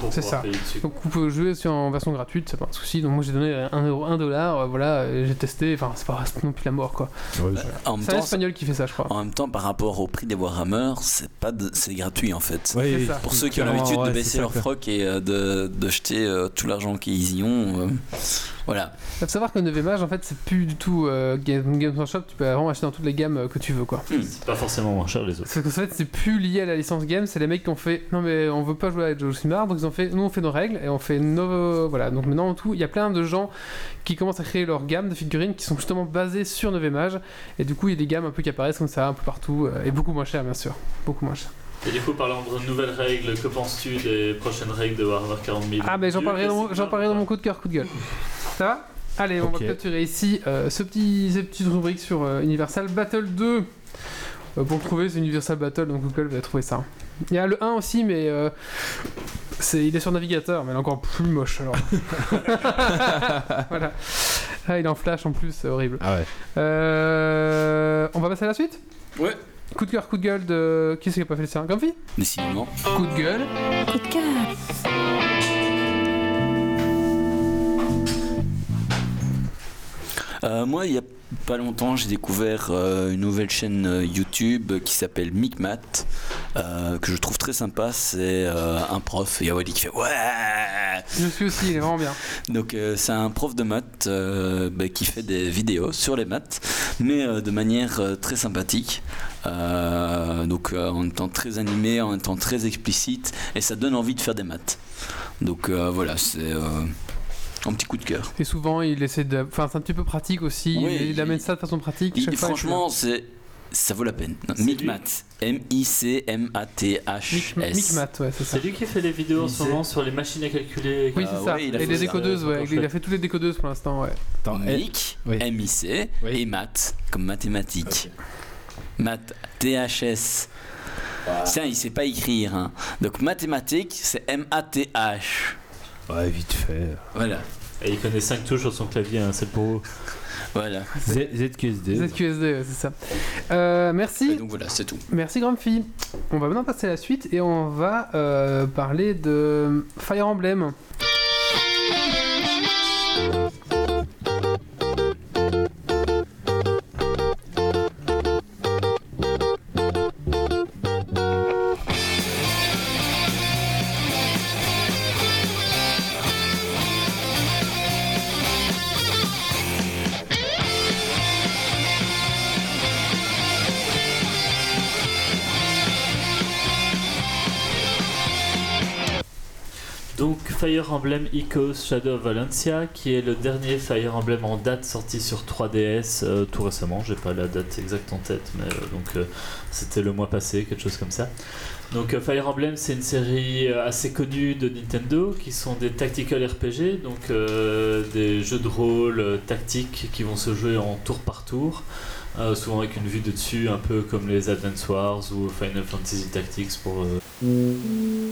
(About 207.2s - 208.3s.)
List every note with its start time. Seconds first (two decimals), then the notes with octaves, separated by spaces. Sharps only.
207.41 B2
207.84 A3